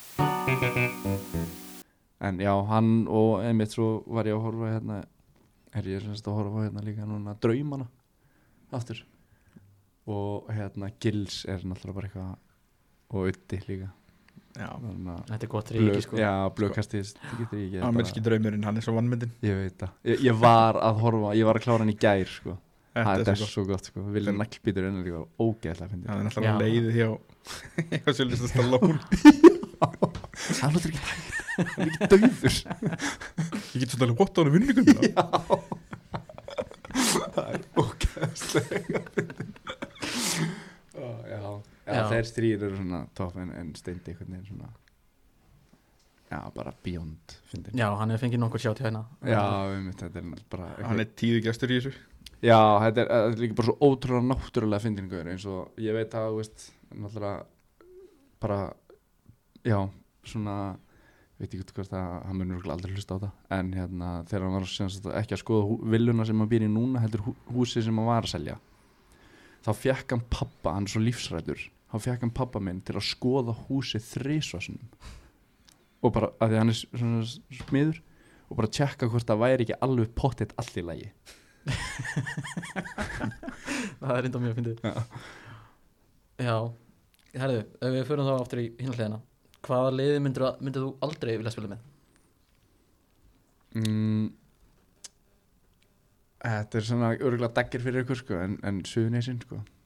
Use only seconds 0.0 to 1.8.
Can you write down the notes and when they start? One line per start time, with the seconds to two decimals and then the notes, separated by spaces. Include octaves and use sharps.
0.19 D3 F#3 B3 D4
0.47 C3
0.62 B2
0.76 B2
1.05 G2
1.34 E2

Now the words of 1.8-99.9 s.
en já, hann og einmitt svo var ég að horfa hérna er ég semst að horfa hérna líka núna draumana aftur. Og hérna Gils er náttúrulega bara eitthvað og Uddi líka Þetta er gott ríki sko. Já, blöðkastið getur ég ekki ameríski draumurinn, hann er svo vannmyndin. Ég veit það, ég, ég var að horfa ég var að klára hann í gær sko. Þetta það er er svo gott. sko, Vilja Naglbítur er líka ógeðlega gott fyndið. Hann er náttúrulega Já. leiðið hjá hjá Sylvester Stallone. Hann lótur ekki hægt, hann er ekki dauður ég get svona alveg gott á hann vinningum það er ógæðslega já, já, Já. Þeir stríðir eru svona topp en, en steindi einhvern veginn svona já, bara beyond. Já, hann hefur fengið nokkur sjátt hérna. Já, um, þetta er bara hann er tíðu gestur í þessu. Já, þetta er, þetta er líka bara svo ótrúlega náttúrulega fyndingur eins og ég veit að, veist, náttúrulega bara, já svona veit ekki hvort að hann örugglega aldrei hlusta á það en hérna þegar hann var sem sagt, ekki að skoða villuna sem hann býr í núna heldur hú, húsi sem hann var að selja þá fekk hann pappa, hann er svo lífsrætur þá fekk hann pappa minn til að skoða húsi þrísvarsunum og bara, að því að hann er svona smiður og bara tjekka hvort það væri ekki alveg pottitt allt í lagi. Það er reynda mjög fyndið. Já. Já, herðu, ef við förum þá aftur í hinleðina hvaða liði myndir, myndir þú aldrei vilja spila með? mm, Þetta er svona örgulega daggir fyrir ykkur sko en, en suðunisinn sko